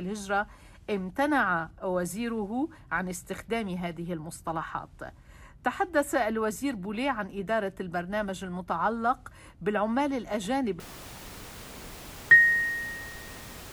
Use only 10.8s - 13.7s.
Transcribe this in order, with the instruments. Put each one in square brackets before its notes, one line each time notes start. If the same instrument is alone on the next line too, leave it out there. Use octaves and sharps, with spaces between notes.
[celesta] A#6